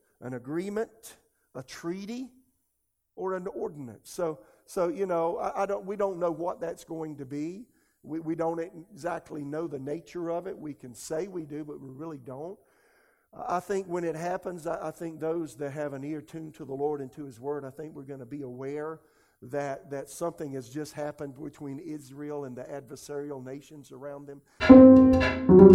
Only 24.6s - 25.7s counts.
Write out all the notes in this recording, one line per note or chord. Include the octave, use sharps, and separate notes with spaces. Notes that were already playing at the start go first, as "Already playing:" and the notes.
C4
F#3
G3